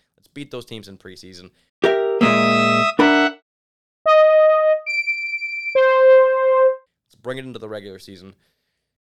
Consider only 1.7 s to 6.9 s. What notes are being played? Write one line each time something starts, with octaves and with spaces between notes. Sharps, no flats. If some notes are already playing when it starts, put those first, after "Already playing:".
G4 A#4 E5
A#2 G#3 A#3 E5 D#6 E6
D4 A#4 E5 F#5 B5
D#5
D7
C5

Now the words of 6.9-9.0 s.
Let's bring it into the regular season.